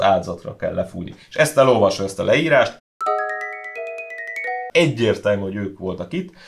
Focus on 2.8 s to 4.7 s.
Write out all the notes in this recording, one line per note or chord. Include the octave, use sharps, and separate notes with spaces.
E6
G#4 D#5 F#5 D#6
G#6
A#6
B6
C#7
B6
A#4 E5 D#7
D#7
D#7
B6
A#6
B6
C#7
B4 F#5 A#6